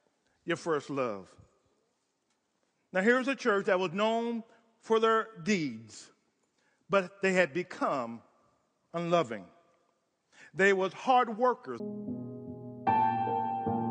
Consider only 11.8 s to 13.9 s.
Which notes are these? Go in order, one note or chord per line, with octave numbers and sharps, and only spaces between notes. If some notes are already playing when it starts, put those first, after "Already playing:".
Already playing: B2 G#3
B2
B2
A#2 G5 A5
A#3
A#2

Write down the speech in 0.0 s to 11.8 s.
your first love. Now here's a church that was known for their deeds, but they had become unloving. They was hard workers.